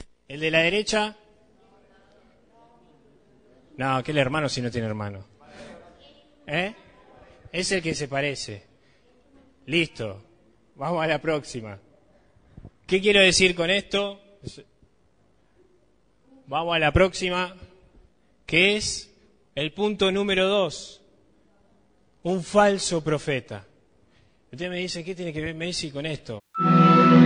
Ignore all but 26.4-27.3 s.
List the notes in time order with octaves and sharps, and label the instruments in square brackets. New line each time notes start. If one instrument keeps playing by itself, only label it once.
[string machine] E3 F#3 B3 [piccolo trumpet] E6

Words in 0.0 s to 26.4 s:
¿El de la derecha? No, que el hermano si no tiene hermano. ¿Eh? Es el que se parece. Listo. Vamos a la próxima. ¿Qué quiero decir con esto? Vamos a la próxima, que es el punto número dos. Un falso profeta. Usted me dice, ¿qué tiene que ver Messi con esto?